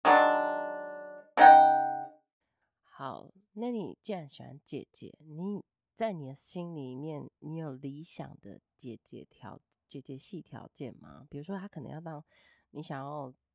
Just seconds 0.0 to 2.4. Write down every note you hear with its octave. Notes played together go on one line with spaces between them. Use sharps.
D#3 F#3 G#3 D4
C#3 D#4 F#5 G5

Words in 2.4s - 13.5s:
好，那你既然喜欢姐姐，你在你的心里面，你有理想的姐姐条姐姐系条件吗？比如说，他可能要当你想要，